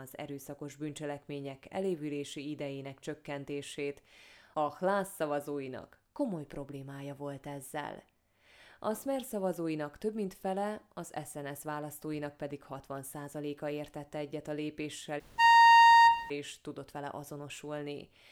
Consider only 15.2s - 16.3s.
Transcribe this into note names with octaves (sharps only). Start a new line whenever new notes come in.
A#5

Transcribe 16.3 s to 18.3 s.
és tudott vele azonosulni.